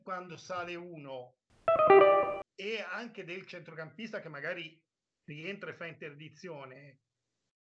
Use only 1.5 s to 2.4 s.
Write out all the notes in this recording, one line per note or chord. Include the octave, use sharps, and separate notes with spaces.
E5
D#5
G4
D5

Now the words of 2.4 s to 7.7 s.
e anche del centrocampista che magari rientra e fa interdizione,